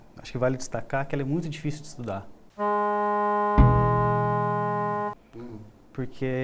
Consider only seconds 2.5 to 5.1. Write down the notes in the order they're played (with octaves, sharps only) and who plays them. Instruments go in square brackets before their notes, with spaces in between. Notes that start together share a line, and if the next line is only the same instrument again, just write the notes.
[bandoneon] G#3
[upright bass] B2 E3